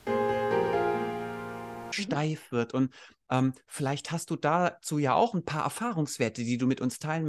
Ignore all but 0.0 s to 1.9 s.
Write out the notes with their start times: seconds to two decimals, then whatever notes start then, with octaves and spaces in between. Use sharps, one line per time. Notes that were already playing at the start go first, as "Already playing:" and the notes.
0.07 A#2 G#4 C5
0.29 G#4 C5
0.51 F3 G4 A#4
0.66 A#4
0.73 F4 G#4
0.94 A#2